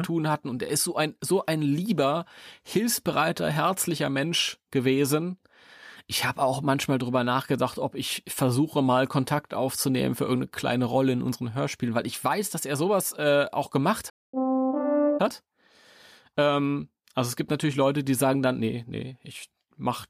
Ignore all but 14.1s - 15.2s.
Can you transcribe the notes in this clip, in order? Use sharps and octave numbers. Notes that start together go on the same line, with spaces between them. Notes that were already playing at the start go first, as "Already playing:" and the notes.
C4
D4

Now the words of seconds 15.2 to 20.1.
hat. Ähm, also es gibt natürlich Leute, die sagen dann, nee, nee, ich mach